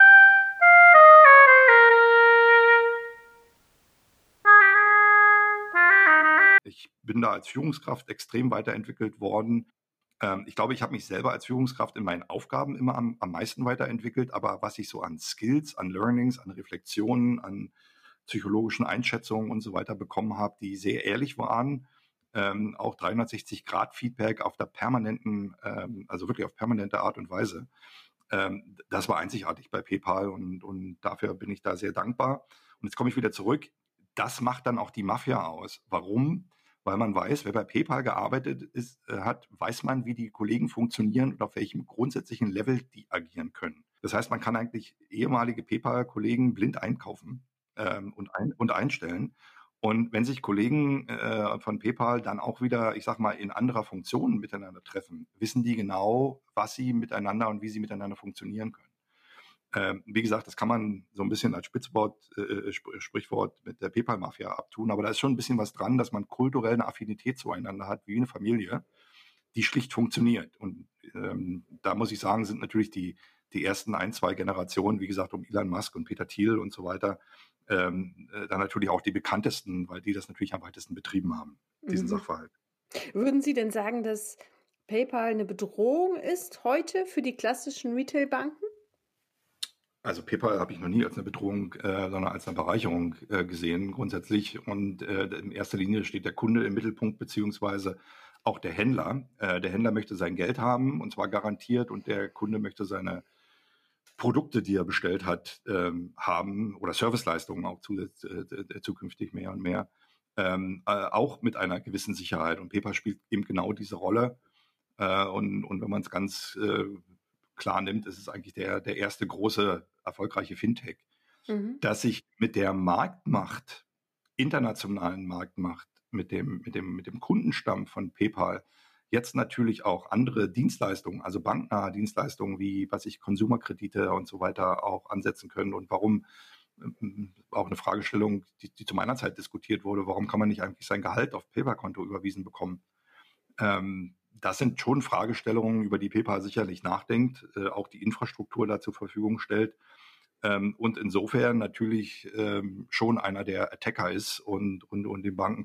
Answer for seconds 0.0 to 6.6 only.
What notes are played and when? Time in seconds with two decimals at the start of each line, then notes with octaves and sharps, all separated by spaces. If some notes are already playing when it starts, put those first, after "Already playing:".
Already playing: G5
0.62 F5
0.94 D#5
1.25 C#5
1.47 C5
1.68 A#4
1.90 A#4
4.46 G#4
4.61 G4
4.74 G#4
5.75 F4
5.90 G4
6.07 D#4
6.23 D#4
6.39 G4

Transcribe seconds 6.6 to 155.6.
Ich bin da als Führungskraft extrem weiterentwickelt worden. Ähm, ich glaube, ich habe mich selber als Führungskraft in meinen Aufgaben immer am, am meisten weiterentwickelt, aber was ich so an Skills, an Learnings, an Reflexionen, an psychologischen Einschätzungen und so weiter bekommen habe, die sehr ehrlich waren, ähm, auch 360 Grad Feedback auf der permanenten, ähm, also wirklich auf permanente Art und Weise. Ähm, das war einzigartig bei PayPal und, und dafür bin ich da sehr dankbar. Und jetzt komme ich wieder zurück das macht dann auch die Mafia aus. Warum? Weil man weiß, wer bei PayPal gearbeitet ist, äh, hat, weiß man, wie die Kollegen funktionieren und auf welchem grundsätzlichen Level die agieren können. Das heißt, man kann eigentlich ehemalige PayPal-Kollegen blind einkaufen ähm, und, ein, und einstellen. Und wenn sich Kollegen äh, von PayPal dann auch wieder, ich sag mal, in anderer Funktion miteinander treffen, wissen die genau, was sie miteinander und wie sie miteinander funktionieren können. Ähm, wie gesagt, das kann man so ein bisschen als Spitzwort, äh, äh Sp Sprichwort mit der PayPal-Mafia abtun, aber da ist schon ein bisschen was dran, dass man kulturell eine Affinität zueinander hat, wie eine Familie, die schlicht funktioniert. Und ähm, da muss ich sagen, sind natürlich die, die ersten ein, zwei Generationen, wie gesagt, um Elon Musk und Peter Thiel und so weiter, ähm, äh, dann natürlich auch die bekanntesten, weil die das natürlich am weitesten betrieben haben, diesen mhm. Sachverhalt. Würden Sie denn sagen, dass PayPal eine Bedrohung ist heute für die klassischen Retail-Banken? Also PayPal habe ich noch nie als eine Bedrohung, äh, sondern als eine Bereicherung äh, gesehen grundsätzlich. Und äh, in erster Linie steht der Kunde im Mittelpunkt beziehungsweise auch der Händler. Äh, der Händler möchte sein Geld haben und zwar garantiert und der Kunde möchte seine Produkte, die er bestellt hat, ähm, haben oder Serviceleistungen auch zusätzlich, äh, zukünftig mehr und mehr, ähm, äh, auch mit einer gewissen Sicherheit. Und PayPal spielt eben genau diese Rolle. Äh, und, und wenn man es ganz äh, klar nimmt, ist es eigentlich der, der erste große erfolgreiche Fintech, mhm. dass sich mit der Marktmacht, internationalen Marktmacht, mit dem, mit dem, mit dem Kundenstamm von PayPal jetzt natürlich auch andere Dienstleistungen, also banknahe Dienstleistungen wie, was ich, Konsumerkredite und so weiter auch ansetzen können und warum ähm, auch eine Fragestellung, die, die zu meiner Zeit diskutiert wurde. Warum kann man nicht eigentlich sein Gehalt auf PayPal-Konto überwiesen bekommen? Ähm, das sind schon Fragestellungen, über die PayPal sicherlich nachdenkt, äh, auch die Infrastruktur da zur Verfügung stellt. Ähm, und insofern natürlich ähm, schon einer der Attacker ist und, und, und den Banken